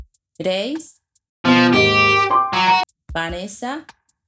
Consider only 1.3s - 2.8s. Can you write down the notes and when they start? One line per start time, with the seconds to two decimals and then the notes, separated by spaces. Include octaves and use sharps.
1.45 B2 F3
1.73 D#2 G#2 G4
2.30 G5 C6 D6
2.53 F#3
2.67 F#4 A#5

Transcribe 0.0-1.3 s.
Grace,